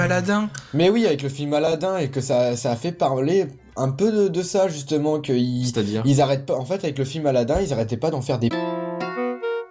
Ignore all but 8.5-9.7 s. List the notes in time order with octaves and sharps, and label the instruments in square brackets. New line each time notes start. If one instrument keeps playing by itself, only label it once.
[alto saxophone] F3 [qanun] E4 A5
[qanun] F#4 F5
[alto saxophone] B3
A#4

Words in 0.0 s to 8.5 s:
Aladdin. Mais oui, avec le film Aladdin, et que ça, ça a fait parler un peu de, de ça, justement, qu'ils C'est-à-dire. ils arrêtent pas, en fait, avec le film Aladdin, ils arrêtaient pas d'en faire des